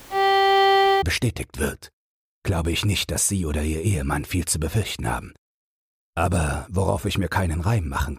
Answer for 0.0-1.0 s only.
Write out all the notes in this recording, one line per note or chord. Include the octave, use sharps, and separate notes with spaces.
G4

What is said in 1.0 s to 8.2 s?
bestätigt wird, glaube ich nicht, dass Sie oder Ihr Ehemann viel zu befürchten haben. Aber worauf ich mir keinen Reim machen